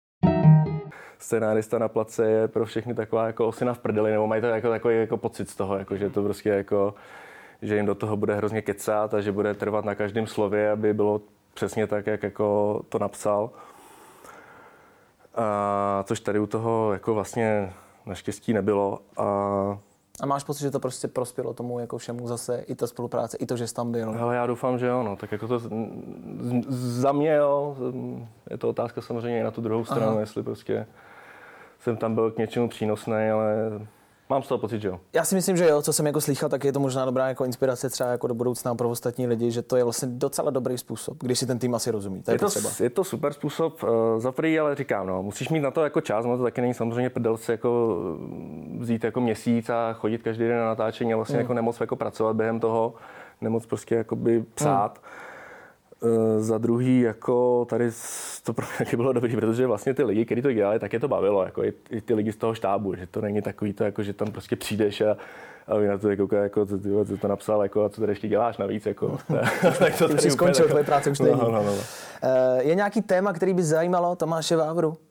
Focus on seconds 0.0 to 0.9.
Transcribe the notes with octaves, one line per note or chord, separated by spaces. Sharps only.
F#3 D#4 E5
D#3
G#4